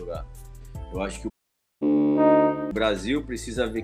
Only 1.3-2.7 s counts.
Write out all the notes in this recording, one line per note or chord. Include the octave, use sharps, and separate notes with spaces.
D2
D#4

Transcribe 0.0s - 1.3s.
jogar. Eu acho que o